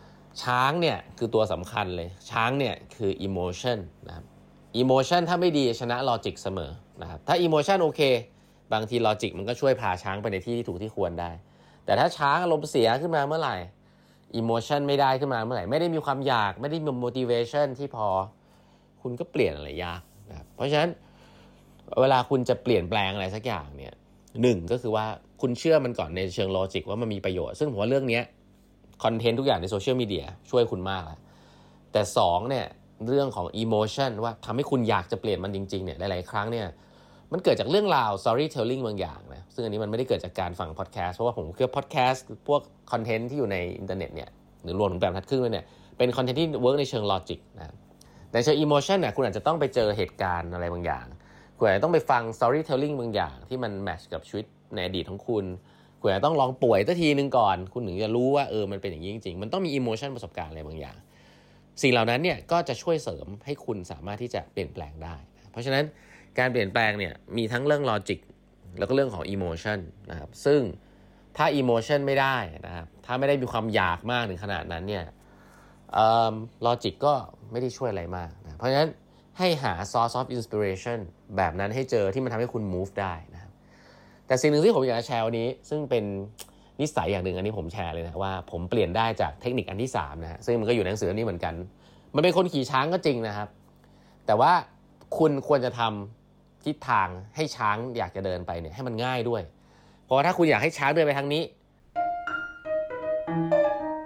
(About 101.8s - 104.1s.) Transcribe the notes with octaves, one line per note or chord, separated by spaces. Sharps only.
F5
F6
D#5
B4
D#5
E3
D5
G#5
D#4